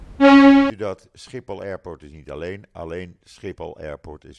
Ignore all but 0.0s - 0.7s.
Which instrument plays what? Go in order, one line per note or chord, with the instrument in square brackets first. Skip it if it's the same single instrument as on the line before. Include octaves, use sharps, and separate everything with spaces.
[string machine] C#4